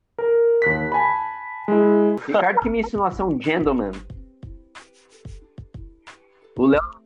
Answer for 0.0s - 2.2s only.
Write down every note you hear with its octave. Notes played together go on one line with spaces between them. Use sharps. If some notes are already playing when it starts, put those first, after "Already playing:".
A#4
D#2 F#6 B6
G#5 A5 B5
G#3 E4